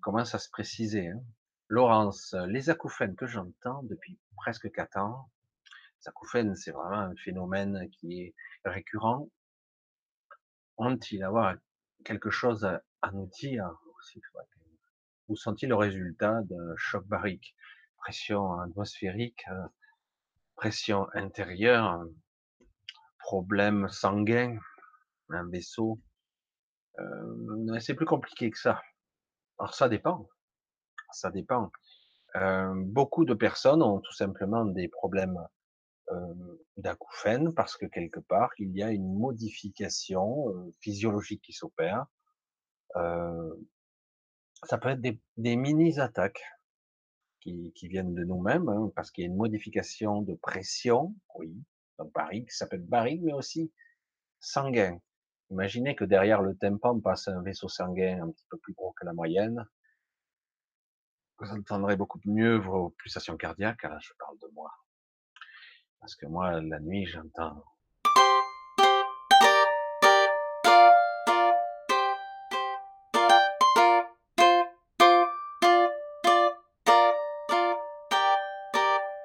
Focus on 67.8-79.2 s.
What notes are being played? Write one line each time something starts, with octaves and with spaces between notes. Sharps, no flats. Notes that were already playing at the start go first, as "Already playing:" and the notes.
D6
G4 C5 C6
G4 C5
G5
G4 A#4 D5 A#5
G4 A#4 D5
F4 A#4 D5 F5
F4 A#4 D5
G4 C5 G5
G4 C5
F4 A#4 D5 F5
G5
C6
F4 A#4 D5
F4 C5
F4 C5 D6
F4 D5
F4 D5
F4 A#4 D5 A#5
F4 A#4 D5
G4 A#4 D5 G5
G4 A#4 D5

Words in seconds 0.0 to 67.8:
commence à se préciser. Hein. Laurence, les acouphènes que j'entends depuis presque quatre ans, acouphènes, c'est vraiment un phénomène qui est récurrent. Ont-ils avoir quelque chose à, nous dire aussi Où sont-ils le résultat d'un choc barique Pression atmosphérique, pression intérieure, problème sanguin, un vaisseau. Euh, c'est plus compliqué que ça. Alors ça dépend. Ça dépend. Euh, beaucoup de personnes ont tout simplement des problèmes euh, d'acouphènes parce que quelque part il y a une modification euh, physiologique qui s'opère. Euh, ça peut être des, des mini-attaques qui, qui, viennent de nous-mêmes hein, parce qu'il y a une modification de pression, oui, donc barique, ça peut être barique mais aussi sanguin. Imaginez que derrière le tympan passe un vaisseau sanguin un petit peu plus gros que la moyenne. Vous entendrez beaucoup mieux vos pulsations cardiaques. Là, je parle de moi. Parce que moi, la nuit, j'entends